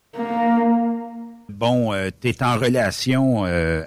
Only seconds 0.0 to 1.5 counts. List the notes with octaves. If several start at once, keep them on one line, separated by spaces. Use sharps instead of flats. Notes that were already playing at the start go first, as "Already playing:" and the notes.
A#3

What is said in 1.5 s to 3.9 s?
bon, euh, t'es en relation euh,